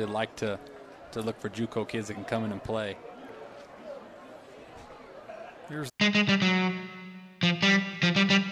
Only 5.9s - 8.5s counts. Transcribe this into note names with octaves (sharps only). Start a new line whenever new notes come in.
G#3
G#3
G3
F#3
F3
G3
F3
G3
G3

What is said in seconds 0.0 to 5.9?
like to to look for JUCO kids that can come in and play. Here's